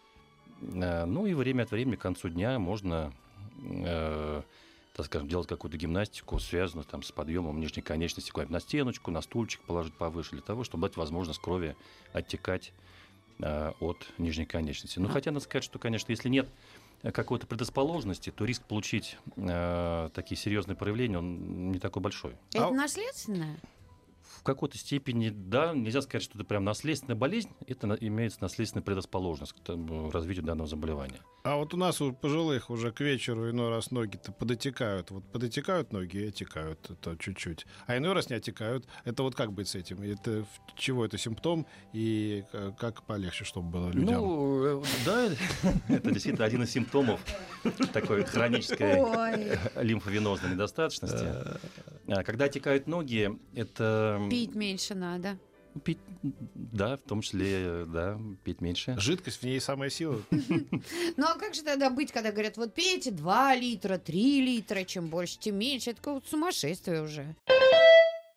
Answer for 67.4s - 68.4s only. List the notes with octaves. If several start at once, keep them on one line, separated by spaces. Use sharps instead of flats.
C5
C5
E5